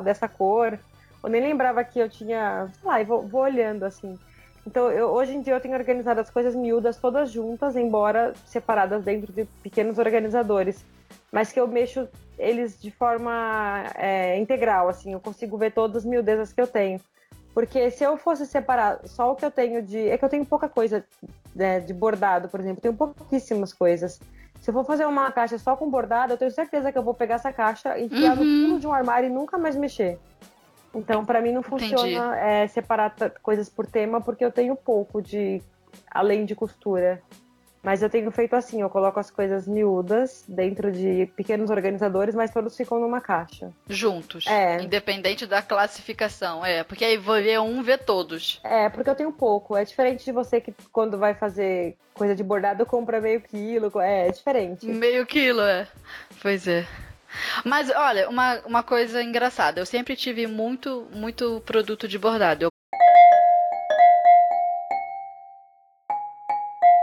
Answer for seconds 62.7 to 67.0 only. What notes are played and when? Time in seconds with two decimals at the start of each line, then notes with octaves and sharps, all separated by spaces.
62.93 G5
63.00 F5
63.07 D#5
63.15 F5
63.32 D#5
63.72 G5
63.90 D#5
63.99 F5
64.25 F5
64.51 G5
64.91 G5
66.10 G#5
66.49 G#5
66.82 F5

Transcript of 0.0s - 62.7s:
dessa cor. Ou nem lembrava que eu tinha, sei lá, e vou, vou olhando assim. Então, eu- hoje em dia eu tenho organizado as coisas miúdas todas juntas, embora separadas dentro de pequenos organizadores. Mas que eu mexo eles de forma é, integral, assim, eu consigo ver todas as miudezas que eu tenho. Porque se eu fosse separar só o que eu tenho de. É que eu tenho pouca coisa né, de bordado, por exemplo, tenho pouquíssimas coisas. Se eu for fazer uma caixa só com bordado, eu tenho certeza que eu vou pegar essa caixa, enfiar no Uhum. fundo de um armário e nunca mais mexer. Então, pra mim não funciona é, separar coisas por tema, porque eu tenho pouco de. além de costura. Mas eu tenho feito assim, eu coloco as coisas miúdas dentro de pequenos organizadores, mas todos ficam numa caixa. Juntos. É. Independente da classificação. É, porque aí vou ver um, ver todos. É, porque eu tenho pouco. É diferente de você que quando vai fazer coisa de bordado compra meio quilo. É, é diferente. Meio quilo, é. Pois é. Mas olha, uma, uma coisa engraçada, eu sempre tive muito, muito produto de bordado. Eu